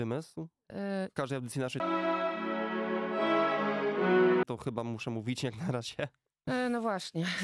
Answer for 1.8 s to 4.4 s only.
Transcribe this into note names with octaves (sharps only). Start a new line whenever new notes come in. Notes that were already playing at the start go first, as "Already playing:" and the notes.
Already playing: F#3 C#4 E4 E5
F#3 A3 C#4
D#3 G#3 C#4 E4 E5
G#3 G#4
E3 F#3 G#3 B3 F#4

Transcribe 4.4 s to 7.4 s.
to chyba muszę mówić jak na razie. E, no właśnie,